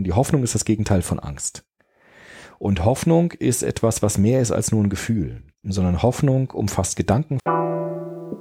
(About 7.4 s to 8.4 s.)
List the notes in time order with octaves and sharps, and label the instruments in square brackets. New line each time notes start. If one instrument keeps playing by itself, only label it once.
[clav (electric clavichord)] E3 D4 F4 F#4 B4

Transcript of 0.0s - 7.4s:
Die Hoffnung ist das Gegenteil von Angst. Und Hoffnung ist etwas, was mehr ist als nur ein Gefühl, sondern Hoffnung umfasst Gedanken,